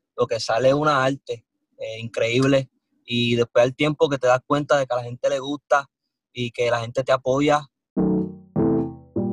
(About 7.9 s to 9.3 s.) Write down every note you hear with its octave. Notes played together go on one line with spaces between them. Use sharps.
F#2 D#3 F#3 A3
E2 C3 E3 A3
A#2 G3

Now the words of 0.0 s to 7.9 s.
lo que sale es una arte eh, increíble. Y después al tiempo que te das cuenta de que a la gente le gusta y que la gente te apoya,